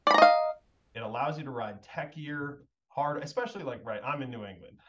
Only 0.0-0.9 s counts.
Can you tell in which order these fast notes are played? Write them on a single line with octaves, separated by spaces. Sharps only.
D5 B5 A#5 D#5 F5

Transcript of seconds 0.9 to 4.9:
It allows you to ride techier, hard, especially like, right, I'm in New England.